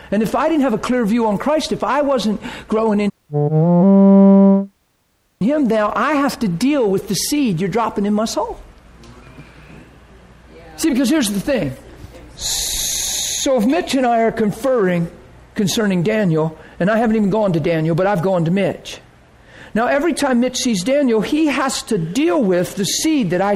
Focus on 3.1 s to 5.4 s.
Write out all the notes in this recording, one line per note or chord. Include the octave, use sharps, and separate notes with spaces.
D3
D#3
F3
G3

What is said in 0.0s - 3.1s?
And if I didn't have a clear view on Christ, if I wasn't growing in